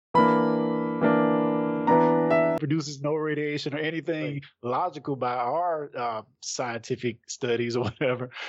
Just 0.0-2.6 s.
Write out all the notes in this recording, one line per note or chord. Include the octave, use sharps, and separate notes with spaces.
E3 A#3 D4 B5
E3 A#3 D4
E3 B3 D4 A#5
E5